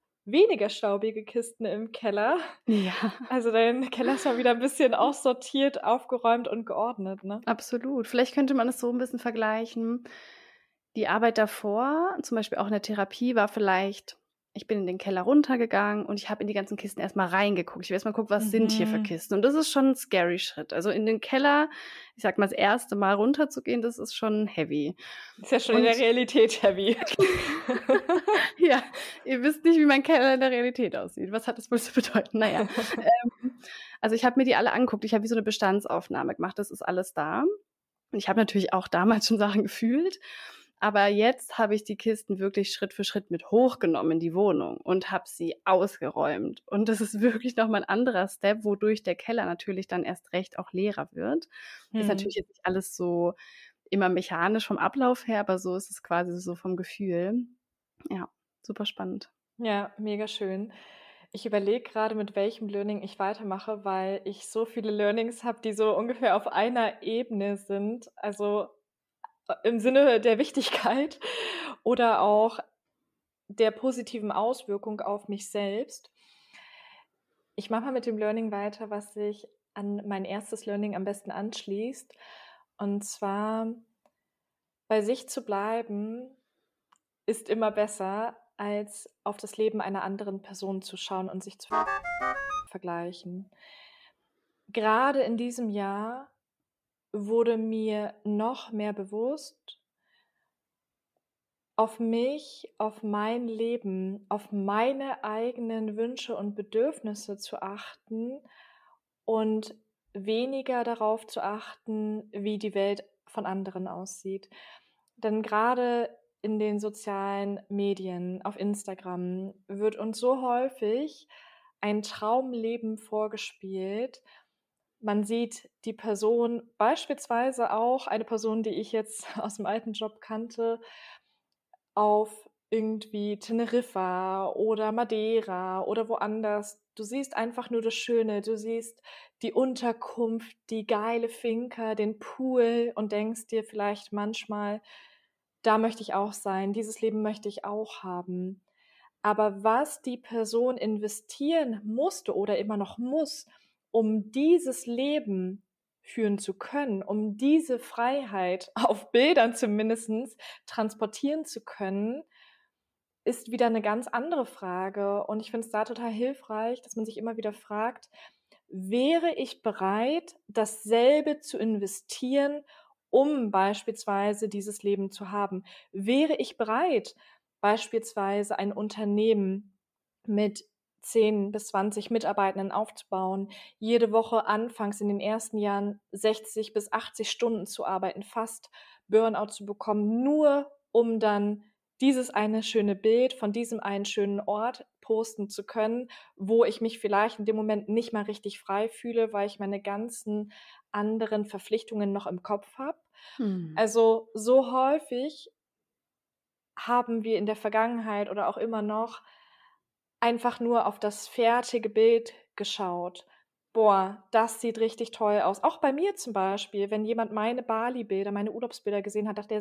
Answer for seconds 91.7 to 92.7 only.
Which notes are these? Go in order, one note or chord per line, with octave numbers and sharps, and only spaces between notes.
A3 D#4 F#4 G#4
G4 C#5 A5
F5
C4 G4 D#5 F#5
C#5
D#6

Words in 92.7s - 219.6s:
vergleichen. Gerade in diesem Jahr wurde mir noch mehr bewusst, auf mich, auf mein Leben, auf meine eigenen Wünsche und Bedürfnisse zu achten und weniger darauf zu achten, wie die Welt von anderen aussieht. Denn gerade in den sozialen Medien, auf Instagram, wird uns so häufig ein Traumleben vorgespielt. Man sieht die Person, beispielsweise auch eine Person, die ich jetzt aus dem alten Job kannte, auf irgendwie Teneriffa oder Madeira oder woanders. Du siehst einfach nur das Schöne. Du siehst die Unterkunft, die geile Finca, den Pool und denkst dir vielleicht manchmal, da möchte ich auch sein, dieses Leben möchte ich auch haben. Aber was die Person investieren musste oder immer noch muss, um dieses Leben führen zu können, um diese Freiheit auf Bildern zumindestens transportieren zu können, ist wieder eine ganz andere Frage. Und ich finde es da total hilfreich, dass man sich immer wieder fragt, wäre ich bereit, dasselbe zu investieren, um beispielsweise dieses Leben zu haben? Wäre ich bereit, beispielsweise ein Unternehmen mit 10 bis 20 Mitarbeitenden aufzubauen, jede Woche anfangs in den ersten Jahren 60 bis 80 Stunden zu arbeiten, fast Burnout zu bekommen, nur um dann dieses eine schöne Bild von diesem einen schönen Ort posten zu können, wo ich mich vielleicht in dem Moment nicht mal richtig frei fühle, weil ich meine ganzen anderen Verpflichtungen noch im Kopf habe. Hm. Also so häufig haben wir in der Vergangenheit oder auch immer noch einfach nur auf das fertige Bild geschaut. Boah, das sieht richtig toll aus. Auch bei mir zum Beispiel, wenn jemand meine Bali-Bilder, meine Urlaubsbilder gesehen hat, dachte er